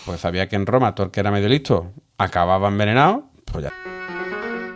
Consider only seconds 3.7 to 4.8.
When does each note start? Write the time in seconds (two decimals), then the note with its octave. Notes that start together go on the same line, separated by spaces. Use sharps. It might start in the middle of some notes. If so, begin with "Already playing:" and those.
Already playing: F#4
3.85 F#3
4.08 F3
4.19 F#3
4.31 G#3
4.42 A#3
4.54 F#3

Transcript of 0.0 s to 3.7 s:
Pues sabía que en Roma todo el que era medio listo acababa envenenado, pues ya